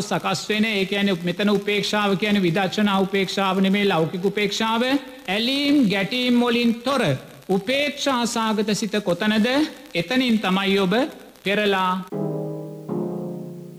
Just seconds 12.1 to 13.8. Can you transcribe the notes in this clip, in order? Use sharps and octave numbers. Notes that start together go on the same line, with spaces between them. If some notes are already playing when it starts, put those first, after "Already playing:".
D#3 G3 C4 E4 G#4
D3 F3 G#3 B3